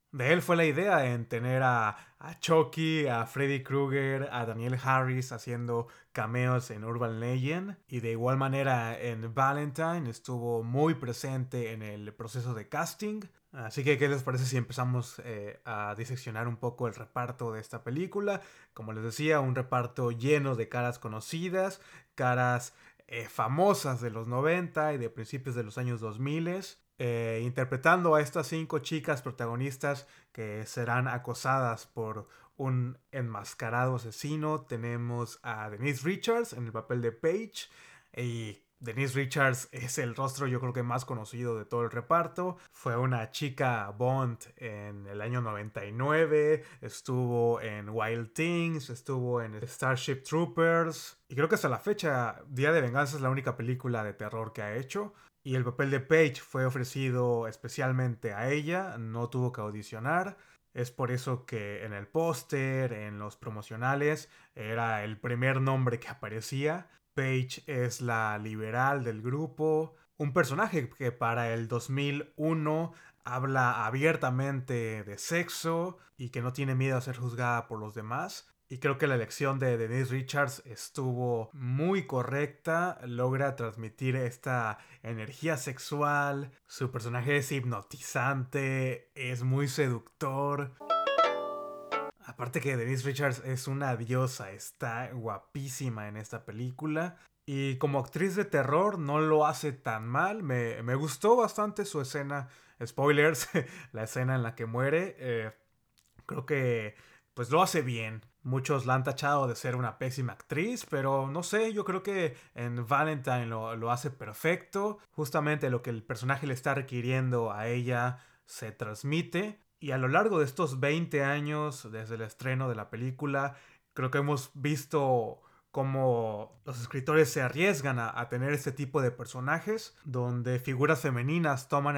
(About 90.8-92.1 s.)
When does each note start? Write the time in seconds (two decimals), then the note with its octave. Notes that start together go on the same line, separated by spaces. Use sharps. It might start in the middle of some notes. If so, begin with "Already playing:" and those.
Already playing: G#3 D4
90.90 E5
91.07 C#5
91.18 E5
91.24 B2 G#3 D4 D5
91.92 D3 A3 C#4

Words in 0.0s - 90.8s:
De él fue la idea en tener a, a Chucky, a Freddy Krueger, a Daniel Harris haciendo cameos en Urban Legend. Y de igual manera en Valentine estuvo muy presente en el proceso de casting. Así que, ¿qué les parece si empezamos eh, a diseccionar un poco el reparto de esta película? Como les decía, un reparto lleno de caras conocidas, caras eh, famosas de los 90 y de principios de los años 2000, eh, interpretando a estas cinco chicas protagonistas que serán acosadas por un enmascarado asesino. Tenemos a Denise Richards en el papel de Paige y Denise Richards es el rostro yo creo que más conocido de todo el reparto. Fue una chica Bond en el año 99, estuvo en Wild Things, estuvo en Starship Troopers y creo que hasta la fecha Día de Venganza es la única película de terror que ha hecho. Y el papel de Paige fue ofrecido especialmente a ella, no tuvo que audicionar. Es por eso que en el póster, en los promocionales, era el primer nombre que aparecía. Paige es la liberal del grupo, un personaje que para el 2001 habla abiertamente de sexo y que no tiene miedo a ser juzgada por los demás. Y creo que la elección de Denise Richards estuvo muy correcta, logra transmitir esta energía sexual, su personaje es hipnotizante, es muy seductor.